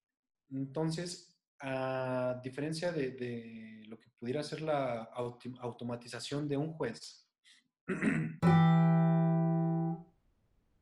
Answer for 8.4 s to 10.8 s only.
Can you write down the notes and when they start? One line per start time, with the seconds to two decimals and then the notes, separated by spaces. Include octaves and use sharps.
8.42 E3 G4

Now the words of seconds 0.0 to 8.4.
Entonces, a diferencia de, lo que pudiera ser la automatización de un juez,